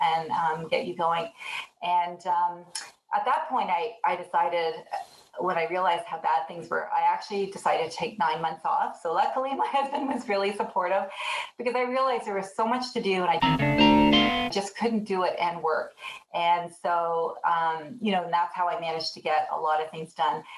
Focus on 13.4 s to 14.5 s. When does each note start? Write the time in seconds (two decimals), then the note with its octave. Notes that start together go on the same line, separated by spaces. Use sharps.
13.42 E2 D#3 C4 A#5
13.59 C#3 A3 D4
13.78 D2 C5 A#5
14.13 B3 F5 C6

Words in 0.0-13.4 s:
and um, get you going. And um, at that point, I I decided when I realized how bad things were, I actually decided to take nine months off. So luckily, my husband was really supportive because I realized there was so much to do and I